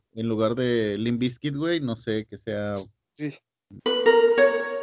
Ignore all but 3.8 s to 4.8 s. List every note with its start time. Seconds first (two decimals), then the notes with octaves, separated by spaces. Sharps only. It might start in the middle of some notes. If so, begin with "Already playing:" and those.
3.86 B4
4.06 A#4
4.38 C#5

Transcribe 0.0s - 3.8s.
en lugar de Limp güey, no sé, que sea Sí.